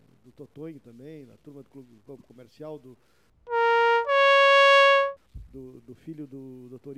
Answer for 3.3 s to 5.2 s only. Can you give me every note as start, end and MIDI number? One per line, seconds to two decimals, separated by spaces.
3.49 4.02 70
4.07 5.10 73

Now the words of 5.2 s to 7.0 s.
do, do filho do Dr.